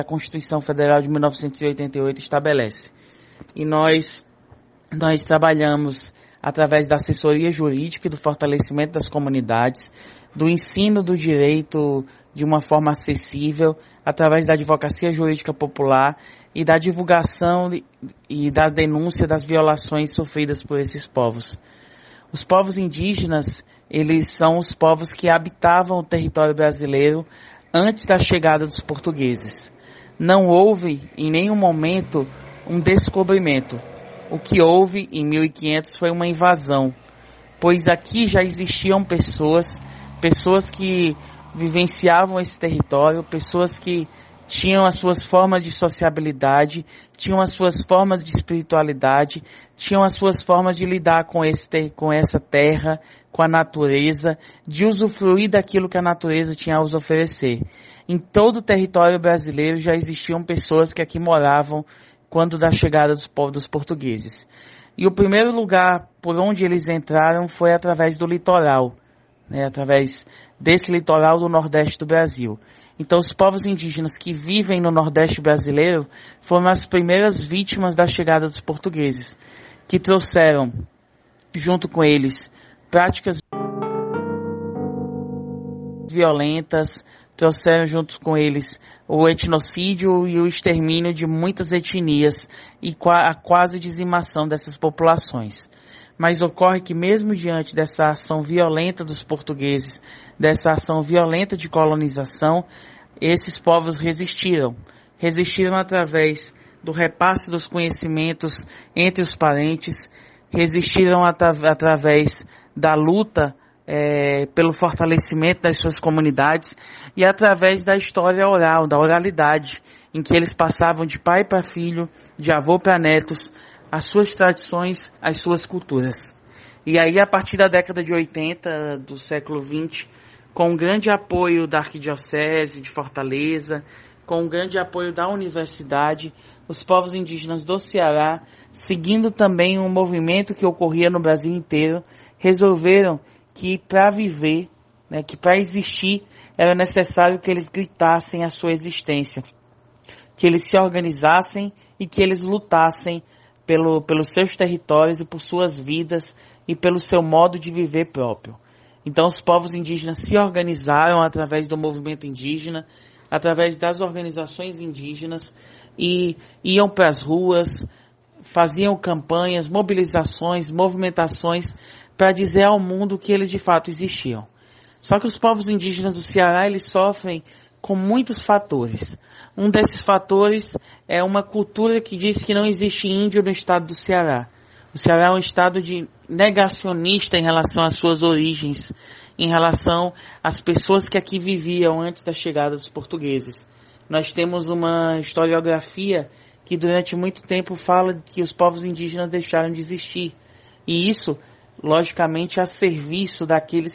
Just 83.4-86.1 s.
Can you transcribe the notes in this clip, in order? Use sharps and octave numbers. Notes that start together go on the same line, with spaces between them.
C#3 E3 G#3 G4
A4
G2 E3 A3 A#4
F#2 D3 G3 B3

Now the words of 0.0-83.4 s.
a Constituição Federal de 1988 estabelece. E nós, nós trabalhamos através da assessoria jurídica e do fortalecimento das comunidades, do ensino do direito de uma forma acessível, através da advocacia jurídica popular e da divulgação e da denúncia das violações sofridas por esses povos. Os povos indígenas, eles são os povos que habitavam o território brasileiro antes da chegada dos portugueses. Não houve em nenhum momento um descobrimento. O que houve em 1500 foi uma invasão, pois aqui já existiam pessoas, pessoas que vivenciavam esse território, pessoas que tinham as suas formas de sociabilidade, tinham as suas formas de espiritualidade, tinham as suas formas de lidar com, esse, com essa terra, com a natureza, de usufruir daquilo que a natureza tinha a nos oferecer. Em todo o território brasileiro já existiam pessoas que aqui moravam quando da chegada dos povos portugueses. E o primeiro lugar por onde eles entraram foi através do litoral, né, através desse litoral do nordeste do Brasil. Então, os povos indígenas que vivem no Nordeste brasileiro foram as primeiras vítimas da chegada dos portugueses, que trouxeram, junto com eles, práticas